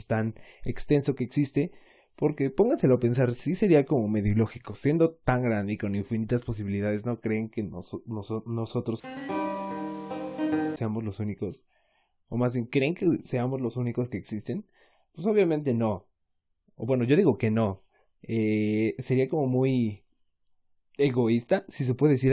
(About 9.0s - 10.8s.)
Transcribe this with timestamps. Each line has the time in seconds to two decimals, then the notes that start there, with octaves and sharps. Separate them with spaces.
9.04 C4
9.16 C#4
9.29 G3 D#4
9.70 D#3
10.10 C4 D#4
10.38 D#4
10.52 D#3